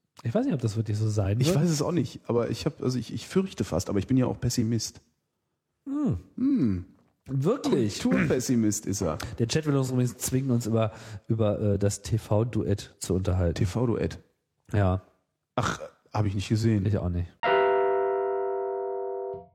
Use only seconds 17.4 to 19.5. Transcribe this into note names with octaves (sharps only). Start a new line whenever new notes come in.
G4 B4 E5 F5 A#5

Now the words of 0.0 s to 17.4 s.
Ich weiß nicht, ob das wirklich so sein wird. Ich weiß es auch nicht, aber ich habe, also ich, ich fürchte fast, aber ich bin ja auch Pessimist. Wirklich. Kulturpessimist ist er. Der Chat will uns übrigens zwingen, uns über, über äh, das TV-Duett zu unterhalten. TV-Duett. Ja, Ach, habe ich nicht gesehen. ich auch nicht.